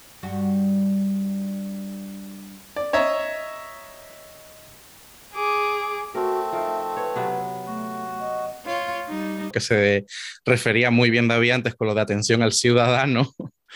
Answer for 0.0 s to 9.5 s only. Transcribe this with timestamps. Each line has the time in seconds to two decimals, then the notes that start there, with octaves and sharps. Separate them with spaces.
0.23 G2 G3 F#4
2.76 D5
2.93 C#5 D#5 E5 A#5
5.34 G#4 D6
6.15 A3 C4 F#4 A#4
6.52 F3 D#4 A#4 E5
6.97 B4 C#5
7.16 C3 F#3 B3
7.67 A3 F#4
8.21 D#5
8.65 F4 C#5
9.09 G3 D#4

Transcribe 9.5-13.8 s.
que se refería muy bien David antes con lo de atención al ciudadano.